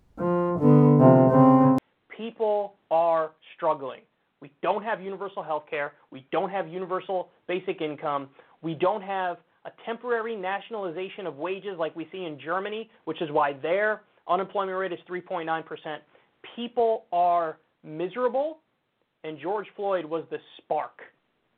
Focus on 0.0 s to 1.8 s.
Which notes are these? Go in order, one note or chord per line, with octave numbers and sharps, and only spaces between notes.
F3
D3 B3
C3 F3
C#3 C4